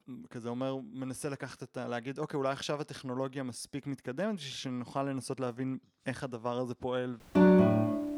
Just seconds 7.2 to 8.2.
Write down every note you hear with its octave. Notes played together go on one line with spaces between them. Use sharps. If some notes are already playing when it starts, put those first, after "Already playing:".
F#3 D4
A2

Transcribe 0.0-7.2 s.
כזה אומר, מנסה לקחת את ה... להגיד, אוקיי, אולי עכשיו הטכנולוגיה מספיק מתקדמת, בשביל שנוכל לנסות להבין איך הדבר הזה פועל